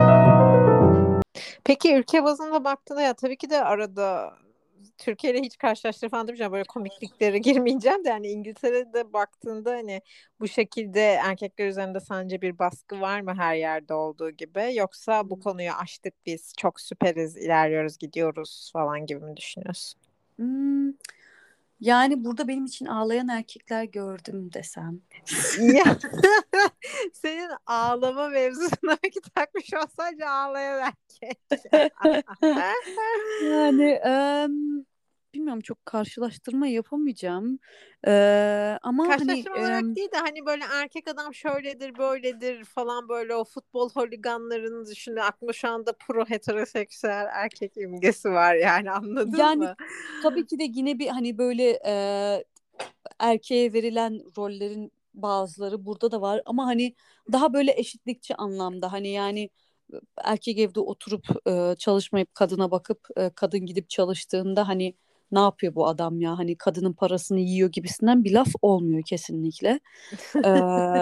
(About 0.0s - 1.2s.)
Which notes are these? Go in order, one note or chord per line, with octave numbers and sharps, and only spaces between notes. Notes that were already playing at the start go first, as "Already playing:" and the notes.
Already playing: B2 F#3 B4 D#5
E5
B2 F#3 D#5
C5
B4
A4
F#2 E3 G3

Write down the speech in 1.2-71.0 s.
Peki ülke bazında baktığında ya tabii ki de arada Türkiye ile hiç karşılaştırma falan demeyeceğim. Böyle komikliklere girmeyeceğim de yani İngiltere'de baktığında hani bu şekilde erkekler üzerinde sence bir baskı var mı her yerde olduğu gibi? Yoksa bu konuyu aştık biz çok süperiz ilerliyoruz gidiyoruz falan gibi mi düşünüyorsun? Hmm, yani burada benim için ağlayan erkekler gördüm desem. Senin ağlama mevzusuna ki takmış olsaydı ağlayan erkek. Yani em, bilmiyorum çok karşılaştırma yapamayacağım. Ee, ama hani Karşılaştırma olarak em, değil de hani böyle erkek adam şöyledir böyledir falan böyle o futbol holiganlarını düşünün. Aklıma şu anda pro heteroseksüel erkek imgesi var yani anladın yani mı? tabii ki de yine bir hani böyle e, erkeğe verilen rollerin bazıları burada da var ama hani daha böyle eşitlikçi anlamda hani yani erkek evde oturup e, çalışmayıp kadına bakıp e, kadın gidip çalıştığında hani ne yapıyor bu adam ya hani kadının parasını yiyor gibisinden bir laf olmuyor kesinlikle. Ee,